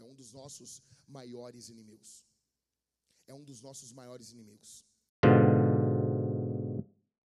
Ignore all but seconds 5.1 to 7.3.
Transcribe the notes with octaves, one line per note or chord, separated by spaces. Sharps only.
G#2 B2 D3 F4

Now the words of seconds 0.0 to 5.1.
é um dos nossos maiores inimigos. É um dos nossos maiores inimigos.